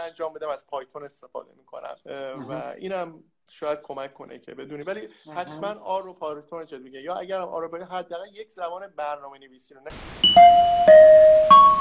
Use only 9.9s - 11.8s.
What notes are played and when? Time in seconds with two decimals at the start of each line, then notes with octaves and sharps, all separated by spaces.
10.24 F#7
10.36 F5
10.88 D#5
11.51 C#6